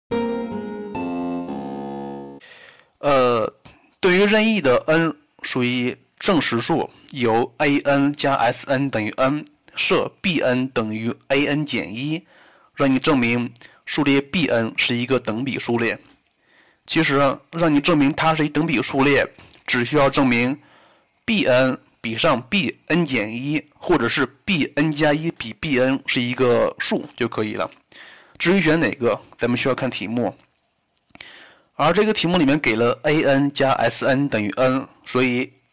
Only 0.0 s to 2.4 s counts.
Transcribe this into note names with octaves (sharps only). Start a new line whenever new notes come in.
G1 A#3 C4 A#4
G#3
F2 A5
C#2